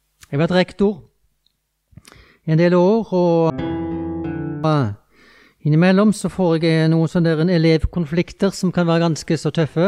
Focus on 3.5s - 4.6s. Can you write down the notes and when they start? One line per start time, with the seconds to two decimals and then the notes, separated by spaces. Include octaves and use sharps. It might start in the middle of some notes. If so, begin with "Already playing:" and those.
Already playing: C3
3.58 F2 E3
3.91 F2
4.24 D3